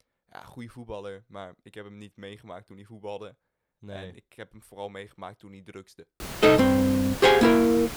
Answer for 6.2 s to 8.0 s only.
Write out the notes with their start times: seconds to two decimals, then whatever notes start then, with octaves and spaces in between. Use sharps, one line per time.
6.43 C2 D#4 A4 D#5
6.58 G2 C4
7.22 G4 G#4 C5 F5 F#5 G#5
7.41 A#3 E4 A#4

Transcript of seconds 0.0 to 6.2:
ja, goede voetballer. Maar ik heb hem niet meegemaakt toen hij voetbalde. Nee, En ik heb hem vooral meegemaakt toen hij drugste.